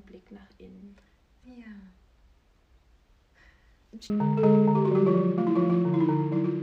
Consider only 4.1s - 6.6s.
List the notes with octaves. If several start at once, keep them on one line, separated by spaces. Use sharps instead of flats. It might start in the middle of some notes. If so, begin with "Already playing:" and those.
Already playing: G#3 G#4
D3
A4
D3 G#3 G#4
D3
G4
F#4
F#3 G3 G4
F3 F4
F#3
A3 F4
E4
F3 F4
A3
F3 F4
D3
E4
D#4
D3
F#3 E4
F4